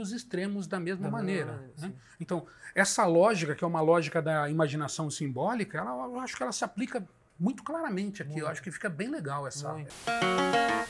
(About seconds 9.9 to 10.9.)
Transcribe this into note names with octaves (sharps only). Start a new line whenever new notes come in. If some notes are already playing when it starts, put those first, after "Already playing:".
A#3
F#3
C#4
A#3
A2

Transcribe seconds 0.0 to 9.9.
os extremos da mesma Da maneira. maneira, né? Então, essa lógica, que é uma lógica da imaginação simbólica, ela, eu acho que ela se aplica muito claramente aqui. Eu acho que fica bem legal essa, Muito.